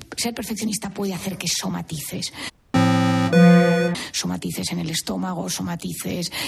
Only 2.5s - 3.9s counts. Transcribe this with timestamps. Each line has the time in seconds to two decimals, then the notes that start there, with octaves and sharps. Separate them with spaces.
2.74 A2 F3 C4
3.33 F3 B4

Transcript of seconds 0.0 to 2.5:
ser perfeccionista puede hacer que somatices?